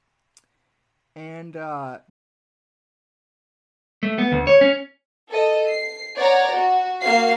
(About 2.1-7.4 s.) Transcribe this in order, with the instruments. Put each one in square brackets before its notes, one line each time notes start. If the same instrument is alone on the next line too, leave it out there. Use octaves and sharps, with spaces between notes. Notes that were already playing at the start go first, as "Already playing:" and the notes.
[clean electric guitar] A3
B3
D2
C#5
C#4
[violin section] A4 D#5
C7
C#5 D5 F#5 A#5
F#4
A#3 F#4 F5 C7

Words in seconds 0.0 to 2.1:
and uh,